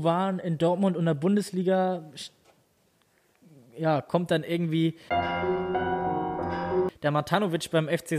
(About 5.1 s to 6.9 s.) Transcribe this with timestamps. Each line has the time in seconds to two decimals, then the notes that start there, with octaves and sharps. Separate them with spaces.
5.11 F2 F5
5.42 F#3
5.74 F2 F#5
6.06 D#3
6.39 F2
6.71 F#3